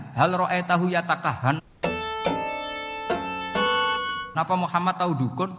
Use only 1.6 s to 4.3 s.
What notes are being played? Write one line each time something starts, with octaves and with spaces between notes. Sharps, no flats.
E2 A3 A4
A1 C4 D4 D#4 D6
F#2 A3 F4 C5
G#3 A#3 B3 C#6 F#6